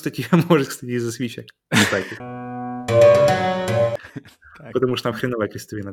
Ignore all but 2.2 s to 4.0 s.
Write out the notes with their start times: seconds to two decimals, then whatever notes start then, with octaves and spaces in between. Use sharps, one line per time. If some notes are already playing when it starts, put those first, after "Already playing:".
Already playing: B2
2.88 A#2
3.01 B2
3.15 C#3
3.28 F#3
3.68 A#2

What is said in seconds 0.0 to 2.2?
кстати, может, кстати, из-за свеча.